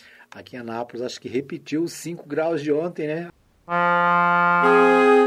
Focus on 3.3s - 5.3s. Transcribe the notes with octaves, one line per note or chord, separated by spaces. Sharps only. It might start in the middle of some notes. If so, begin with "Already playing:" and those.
F3
C4 G#4